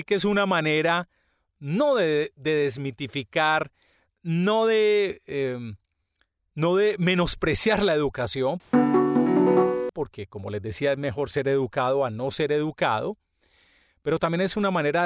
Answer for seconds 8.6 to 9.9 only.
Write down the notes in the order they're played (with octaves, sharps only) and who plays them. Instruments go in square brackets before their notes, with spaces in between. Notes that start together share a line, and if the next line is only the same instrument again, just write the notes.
[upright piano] D3 [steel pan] B3
[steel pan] F#4
[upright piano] E3 [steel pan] B3
[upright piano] F#3
[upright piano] F#3 [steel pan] D4
[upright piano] B3
[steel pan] F#4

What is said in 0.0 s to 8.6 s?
que es una manera no de, desmitificar, no de, em, no de menospreciar la educación,